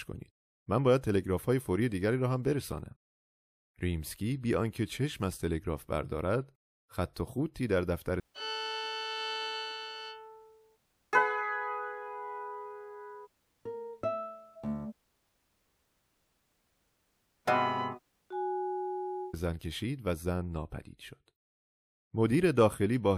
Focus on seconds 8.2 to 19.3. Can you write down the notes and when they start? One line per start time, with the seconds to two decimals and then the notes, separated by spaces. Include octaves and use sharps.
8.38 A4 F#6
11.13 G#4 B4 F#5
13.65 A#4
14.03 E5
14.63 D2
17.47 G#2 C3 B3 F#4 D#5 B5
18.30 F#4 G#5